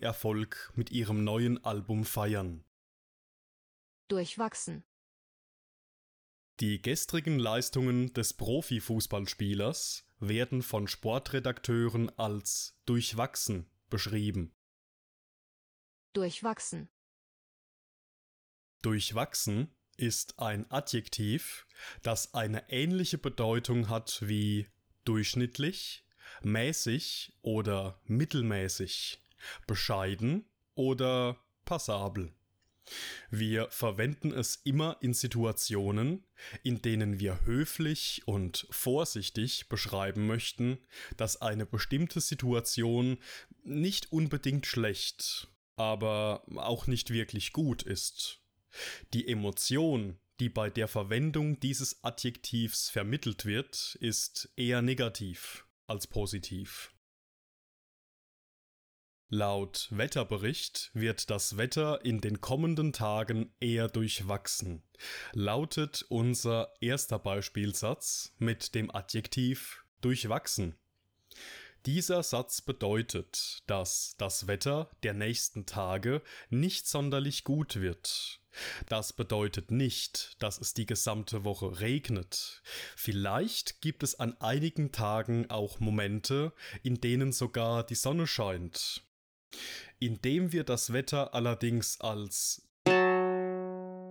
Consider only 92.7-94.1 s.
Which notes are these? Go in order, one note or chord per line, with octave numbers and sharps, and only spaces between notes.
F#3 A5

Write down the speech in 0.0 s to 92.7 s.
Erfolg mit ihrem neuen Album feiern. Durchwachsen. Die gestrigen Leistungen des Profifußballspielers werden von Sportredakteuren als durchwachsen beschrieben. Durchwachsen. Durchwachsen ist ein Adjektiv, das eine ähnliche Bedeutung hat wie durchschnittlich, mäßig oder mittelmäßig, bescheiden oder passabel. Wir verwenden es immer in Situationen, in denen wir höflich und vorsichtig beschreiben möchten, dass eine bestimmte Situation nicht unbedingt schlecht, aber auch nicht wirklich gut ist. Die Emotion, die bei der Verwendung dieses Adjektivs vermittelt wird, ist eher negativ als positiv. Laut Wetterbericht wird das Wetter in den kommenden Tagen eher durchwachsen, lautet unser erster Beispielsatz mit dem Adjektiv durchwachsen. Dieser Satz bedeutet, dass das Wetter der nächsten Tage nicht sonderlich gut wird. Das bedeutet nicht, dass es die gesamte Woche regnet. Vielleicht gibt es an einigen Tagen auch Momente, in denen sogar die Sonne scheint. Indem wir das Wetter allerdings als